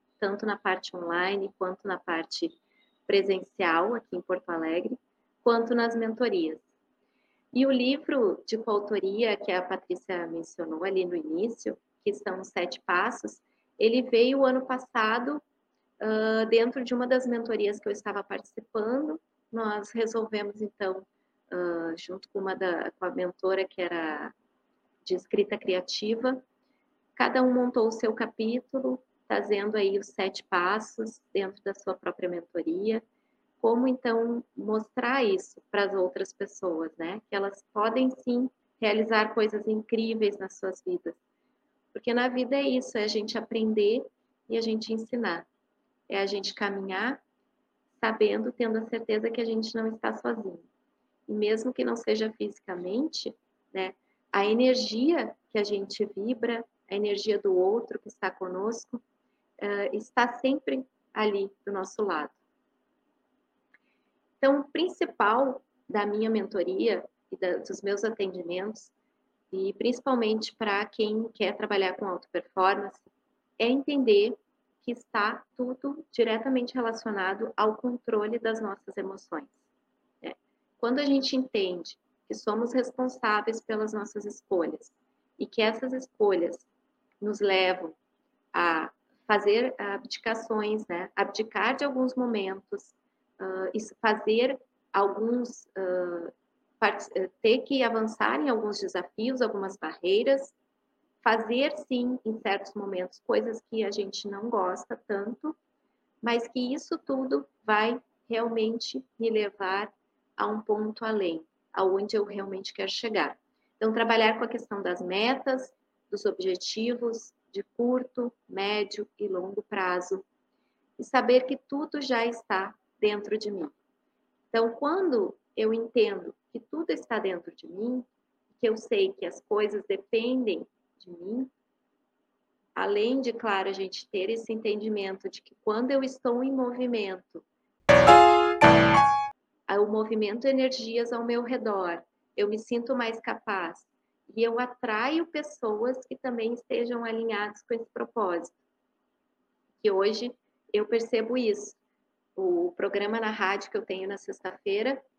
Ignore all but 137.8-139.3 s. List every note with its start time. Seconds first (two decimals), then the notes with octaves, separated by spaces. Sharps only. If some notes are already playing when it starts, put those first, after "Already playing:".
137.89 B1 E2 C#5 D5
138.07 F4 G#4 F5 G#5 E6
138.61 C2 A2 E3 D5 A5 D7
138.94 G#5 C#6